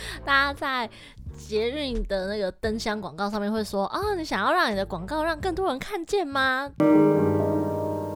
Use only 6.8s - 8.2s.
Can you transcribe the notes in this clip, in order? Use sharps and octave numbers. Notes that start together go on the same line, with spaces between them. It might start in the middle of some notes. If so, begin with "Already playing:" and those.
Already playing: D#3 G3 D#4
G#3
G2
D#4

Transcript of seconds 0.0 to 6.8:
大家在捷运的那个灯箱广告上面会说啊、哦，你想要让你的广告让更多人看见吗？